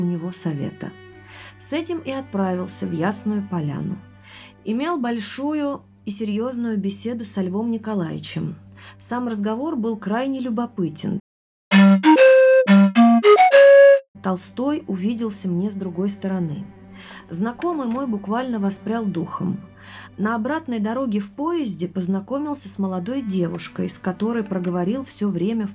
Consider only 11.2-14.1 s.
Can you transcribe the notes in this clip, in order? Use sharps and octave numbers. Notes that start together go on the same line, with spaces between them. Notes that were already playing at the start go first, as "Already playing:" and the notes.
G3
D#4
C5
G3
A#3
G#4
F#5
C#5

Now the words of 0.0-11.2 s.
у него совета. С этим и отправился в Ясную Поляну. Имел большую и серьезную беседу со Львом Николаевичем– сам разговор был крайне любопытен.